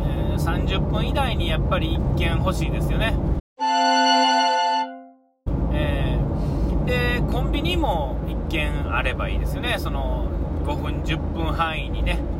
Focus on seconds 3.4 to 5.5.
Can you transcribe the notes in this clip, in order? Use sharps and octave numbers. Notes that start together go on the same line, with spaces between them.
C4 F5 A5 F#6